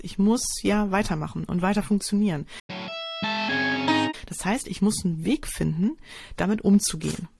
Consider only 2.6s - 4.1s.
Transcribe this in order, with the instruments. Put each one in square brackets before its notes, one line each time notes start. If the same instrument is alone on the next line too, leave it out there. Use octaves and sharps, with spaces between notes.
[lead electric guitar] A2 F#3
E5
[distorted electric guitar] G#3 A5
[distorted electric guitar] C4 G#4 [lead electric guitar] C#4 G#5 [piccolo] G#6
[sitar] D#4 [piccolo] A#5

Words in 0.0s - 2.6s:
Ich muss ja weitermachen und weiter funktionieren.